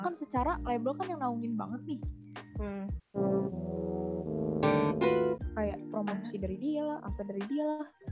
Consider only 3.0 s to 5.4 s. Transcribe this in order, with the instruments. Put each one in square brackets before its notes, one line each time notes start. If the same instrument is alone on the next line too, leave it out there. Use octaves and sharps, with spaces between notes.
[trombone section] A1 C3 G3
E2 F#3
G#1 D#2 A3
[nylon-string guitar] D3 G3 G4
F4 F#4 B4